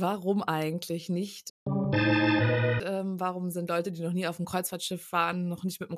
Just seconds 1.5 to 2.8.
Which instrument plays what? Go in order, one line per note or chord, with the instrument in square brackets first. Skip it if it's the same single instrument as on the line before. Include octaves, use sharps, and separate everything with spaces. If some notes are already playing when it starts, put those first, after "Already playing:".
[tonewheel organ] C#3 G3
A2 D#4 C5 G#5 A5 A6
A#2 B4 D#5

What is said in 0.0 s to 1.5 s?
Warum eigentlich nicht?